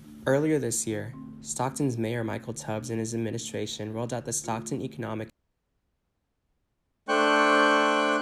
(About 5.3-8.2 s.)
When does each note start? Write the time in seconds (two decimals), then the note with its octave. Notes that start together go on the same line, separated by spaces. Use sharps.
7.08 A3 D4 C5 G5 C#6 F#6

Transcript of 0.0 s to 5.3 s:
Earlier this year, Stockton's Mayor Michael Tubbs and his administration rolled out the Stockton Economic